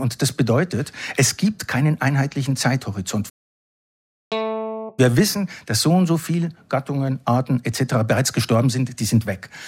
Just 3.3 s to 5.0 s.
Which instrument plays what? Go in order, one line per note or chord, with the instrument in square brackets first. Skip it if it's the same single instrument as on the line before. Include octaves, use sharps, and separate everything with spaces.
[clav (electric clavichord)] A3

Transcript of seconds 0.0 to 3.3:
Und das bedeutet, es gibt keinen einheitlichen Zeithorizont.